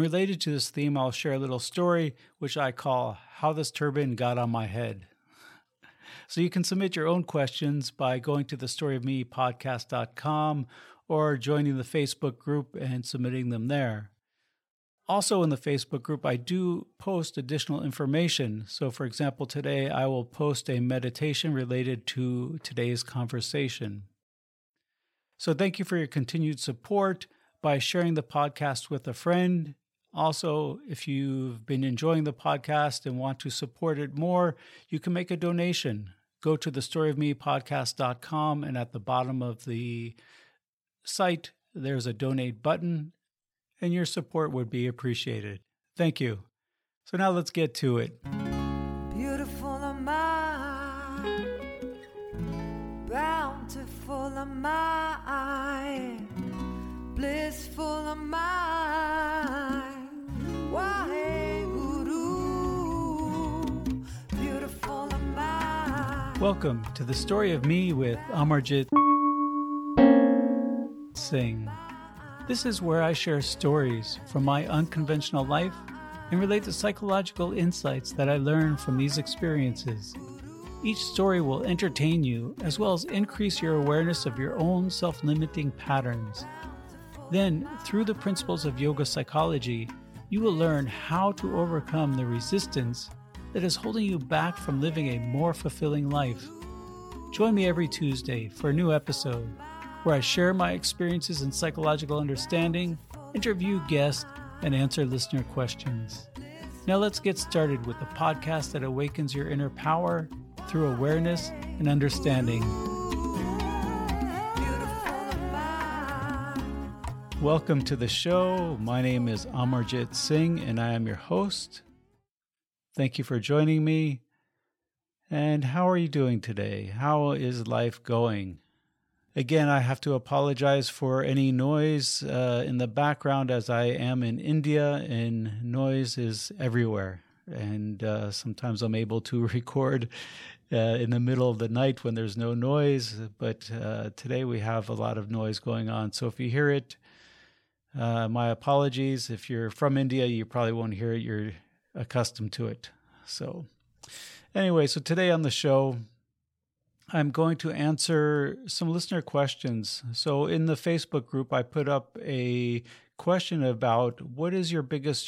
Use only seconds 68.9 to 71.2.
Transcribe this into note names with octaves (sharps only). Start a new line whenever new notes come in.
D4 C#6
A#3 C4 C#4